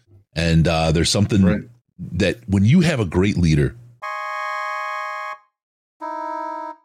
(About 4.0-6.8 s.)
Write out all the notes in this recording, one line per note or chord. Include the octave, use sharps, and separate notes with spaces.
D#5 G#5 C6 C#6
D#4 E4